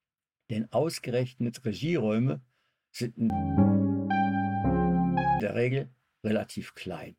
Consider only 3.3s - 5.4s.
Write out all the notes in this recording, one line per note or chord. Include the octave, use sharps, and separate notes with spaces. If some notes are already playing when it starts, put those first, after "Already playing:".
Already playing: F2 D#3 G#3 C#4 G5
G#2 G3 C#4
G5
C#2 C#3 F3 C4
G#5